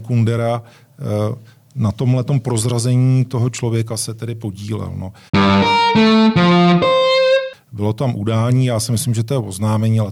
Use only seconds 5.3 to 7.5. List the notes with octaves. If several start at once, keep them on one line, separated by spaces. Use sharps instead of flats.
G2
A#4
A3
F3
C5